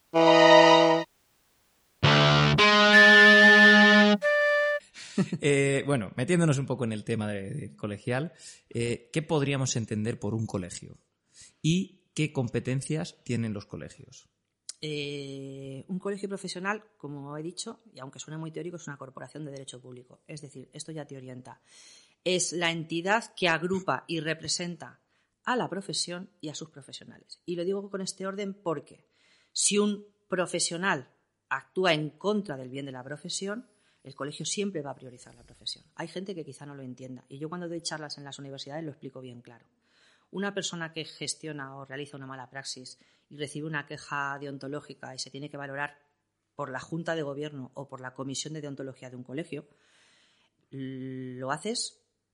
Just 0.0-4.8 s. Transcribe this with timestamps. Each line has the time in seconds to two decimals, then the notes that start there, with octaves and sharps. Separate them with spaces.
0.15 E3 D#5 A#5 B5
2.04 D2 D3
2.58 G#3 C6
2.93 A6
4.22 D5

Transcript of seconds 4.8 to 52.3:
Eh, bueno, metiéndonos un poco en el tema de, colegial, eh, ¿qué podríamos entender por un colegio? ¿Y qué competencias tienen los colegios? Eh, un colegio profesional, como he dicho, y aunque suene muy teórico, es una corporación de derecho público. Es decir, esto ya te orienta. Es la entidad que agrupa y representa a la profesión y a sus profesionales. Y lo digo con este orden porque si un profesional actúa en contra del bien de la profesión, el colegio siempre va a priorizar la profesión. Hay gente que quizá no lo entienda y yo cuando doy charlas en las universidades lo explico bien claro. Una persona que gestiona o realiza una mala praxis y recibe una queja deontológica y se tiene que valorar por la Junta de Gobierno o por la Comisión de Deontología de un colegio, lo haces